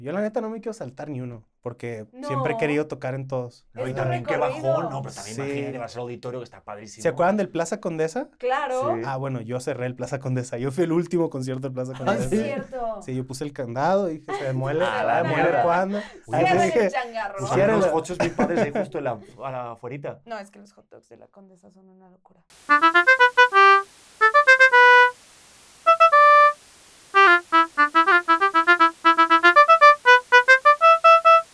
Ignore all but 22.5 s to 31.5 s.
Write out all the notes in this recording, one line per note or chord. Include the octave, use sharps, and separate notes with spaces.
D4
E4
F4
C5
B4
B4
G4
A4
D5
C5
C5
B4
E5
E5
D5
G4
F4
E4
D4
E4
G4
F4
E4
G4
E4
F4
E4
E4
E4
E4
F4
D5
E5
D5
B4
B4
C5
D5
E5
E5
E5